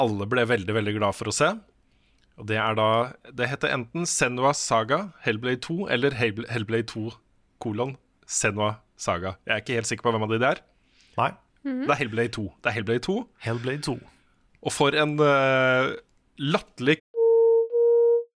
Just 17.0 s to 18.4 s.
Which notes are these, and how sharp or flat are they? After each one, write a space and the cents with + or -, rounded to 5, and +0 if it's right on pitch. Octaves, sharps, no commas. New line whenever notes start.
A#4 -35
A#4 +10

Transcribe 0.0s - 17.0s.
alle ble veldig veldig glad for å se. Og Det er da Det heter enten Senua Saga, Hellblade 2 eller Hellbl- Hellblade 2 kolon Senua Saga. Jeg er ikke helt sikker på hvem av de det er. Nei. Det er Hellblade 2. Det er Hellblade 2. Hellblade 2. Og for en uh, latterlig